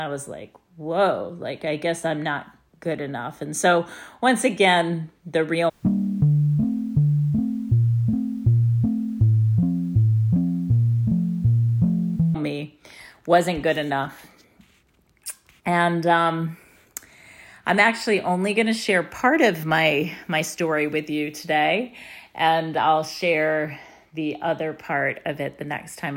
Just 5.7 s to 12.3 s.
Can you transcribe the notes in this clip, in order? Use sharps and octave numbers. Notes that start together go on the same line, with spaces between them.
G3 A#3 D4
D3
A3 C4
D3
A3 C4
A#2
A3 C4
A#2
A3 C4
A2
F3 C4
A2
F3 C4
A#2
F3 A3
A#2
F3 A3
E3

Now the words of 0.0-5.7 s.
I was like, whoa, like, I guess I'm not good enough. And so, once again, the real